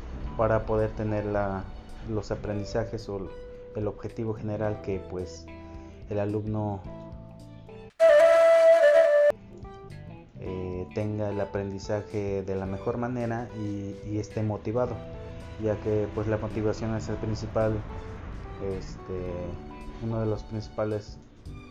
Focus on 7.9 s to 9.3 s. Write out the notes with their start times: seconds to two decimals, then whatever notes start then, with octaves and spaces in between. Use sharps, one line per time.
8.00 E5
8.09 D5
8.20 E5
8.82 D5
8.93 E5
9.05 D5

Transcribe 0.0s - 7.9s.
para poder tener la, los aprendizajes o el objetivo general que pues el alumno